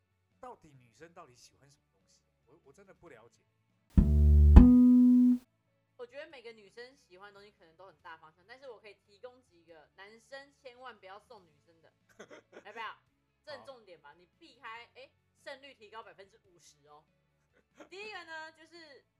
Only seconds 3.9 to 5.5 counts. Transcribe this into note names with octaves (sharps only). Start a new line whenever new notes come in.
D2
B3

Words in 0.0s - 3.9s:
到底女生到底喜欢什么东西？我我真的不了解。